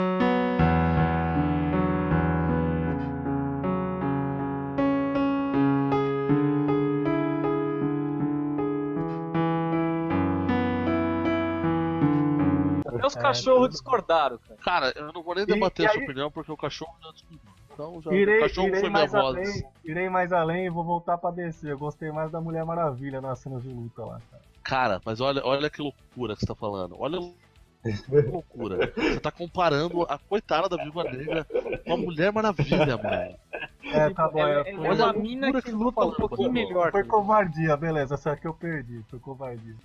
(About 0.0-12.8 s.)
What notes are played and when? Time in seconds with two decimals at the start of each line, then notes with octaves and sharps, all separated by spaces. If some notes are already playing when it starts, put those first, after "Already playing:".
Already playing: F#3
0.20 B3
0.59 E2
0.97 E2
1.35 D3
1.73 F#3
2.11 E2
2.49 B3
2.87 C#3
3.25 C#3
3.64 F#3
4.01 C#3
4.39 C#3
4.78 C#4
5.15 C#4
5.54 C#3
5.92 G#4
6.29 D3
6.68 G#4
7.05 E4
7.44 G#4
7.81 D3
8.20 D3
8.58 G#4
8.96 E3
9.34 E3
9.72 E4
10.10 F#2
10.49 B3
10.87 E4
11.25 E4
11.63 E3
12.01 D3
12.39 F#2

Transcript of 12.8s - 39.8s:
Até os cachorros discordaram, cara. Cara, eu não vou nem debater e a sua aí- opinião porque o cachorro já descobriu. Então já. Irei, o cachorro irei foi minha mais voz. além, irei mais além e vou voltar pra descer. Eu gostei mais da Mulher Maravilha nas cenas de luta lá, cara. Cara, mas olha, olha que loucura que você tá falando. Olha que loucura. Você tá comparando a coitada da Viúva Negra com a Mulher Maravilha, mano. É, tá bom. É, é, é foi, uma a mina que que luta tá um pouquinho melhor. foi covardia, beleza. Essa aqui eu perdi. Foi covardia.